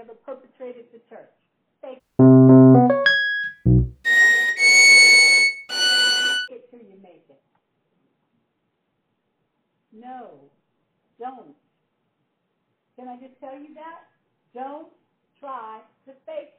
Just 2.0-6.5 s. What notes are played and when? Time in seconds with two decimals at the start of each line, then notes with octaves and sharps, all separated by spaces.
2.19 C3
2.49 C3
2.75 B3
2.90 C#5
3.06 G#6
3.66 B1
4.07 A#6
4.59 C#7
5.73 F#6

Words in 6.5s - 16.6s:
it till you make it. No, don't. Can I just tell you that? Don't try to fake